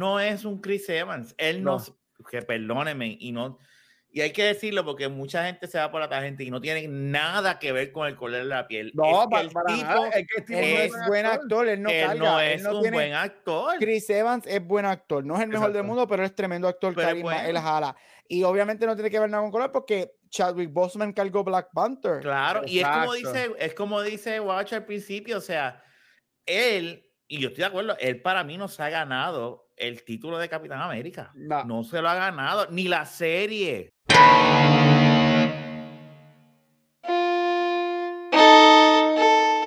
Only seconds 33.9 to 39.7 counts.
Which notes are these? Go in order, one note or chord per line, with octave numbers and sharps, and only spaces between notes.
D#2 D3 B4 G5
F4
D#4 A4
A4